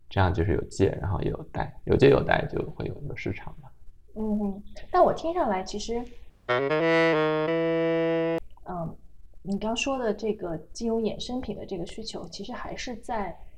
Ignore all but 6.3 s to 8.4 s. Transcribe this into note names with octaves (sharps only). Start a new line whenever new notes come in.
B2
C#3
D#3
E3
D#3
E3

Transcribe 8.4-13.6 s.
嗯，你刚说的这个金融衍生品的这个需求，其实还是在